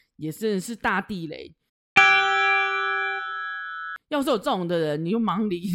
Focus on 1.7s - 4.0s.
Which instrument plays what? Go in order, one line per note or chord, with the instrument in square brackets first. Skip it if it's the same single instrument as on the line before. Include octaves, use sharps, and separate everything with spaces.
[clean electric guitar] G4 [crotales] E6 F#6 G#6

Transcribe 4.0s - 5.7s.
要是有这种的人，你就忙离，